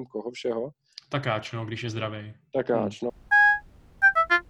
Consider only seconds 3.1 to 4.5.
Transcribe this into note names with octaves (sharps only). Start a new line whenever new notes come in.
G#5
G5
E5
F4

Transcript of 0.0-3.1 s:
koho všeho. Takáč, no, když je zdravý. Takáč, hmm.